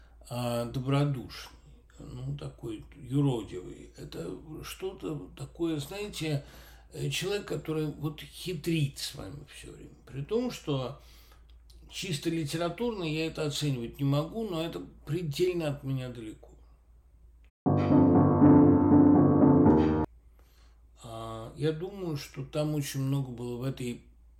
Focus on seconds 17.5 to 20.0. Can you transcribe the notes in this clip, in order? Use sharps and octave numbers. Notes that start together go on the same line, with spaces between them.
G1
F2 D3
G1
F2 D3
G1
F2 D3
G1
F2 D3
D#2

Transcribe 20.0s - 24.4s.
А, я думаю, что там очень много было в этой